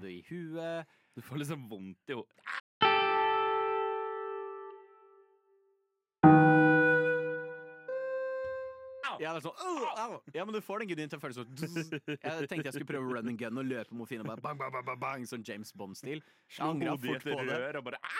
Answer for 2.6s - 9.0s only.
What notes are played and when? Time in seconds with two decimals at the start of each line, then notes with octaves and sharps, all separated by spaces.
2.82 G4 A4
6.24 D#3 B4
7.89 C5